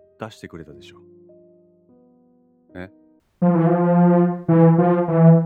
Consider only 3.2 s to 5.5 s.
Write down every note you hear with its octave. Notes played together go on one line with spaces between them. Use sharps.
F3
E3
F3
E3
F3
E3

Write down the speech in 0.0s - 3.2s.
出してくれたでしょ。え？